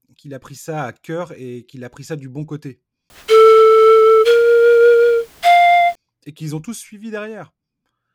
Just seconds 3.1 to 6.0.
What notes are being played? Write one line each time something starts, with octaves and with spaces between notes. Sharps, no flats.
A4
A#4
F5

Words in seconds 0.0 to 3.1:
qu'il a pris ça à cœur et qu'il a pris ça du bon côté.